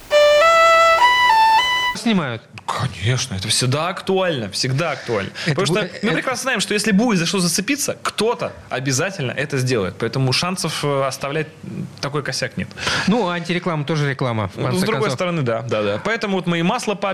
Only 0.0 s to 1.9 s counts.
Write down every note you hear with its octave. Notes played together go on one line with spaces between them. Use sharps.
D5
E5
B5
A5
B5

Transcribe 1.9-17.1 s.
сейчас- снимают? Конечно, это всегда актуально, всегда актуально. Это Потому что будет- мы это- прекрасно знаем, что если будет за что зацепиться, кто-то обязательно это сделает. Поэтому шансов э, оставлять такой косяк нет. Ну, антиреклама тоже реклама. С другой концов. стороны, да, да, да. Поэтому вот мы и масло по